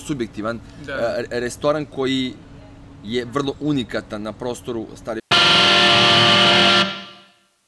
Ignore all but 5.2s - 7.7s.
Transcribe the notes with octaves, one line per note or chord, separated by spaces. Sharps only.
G3 F4